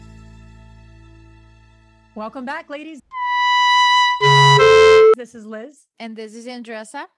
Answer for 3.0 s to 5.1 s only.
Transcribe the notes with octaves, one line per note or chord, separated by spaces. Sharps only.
B5
C#3 B5
A4 C5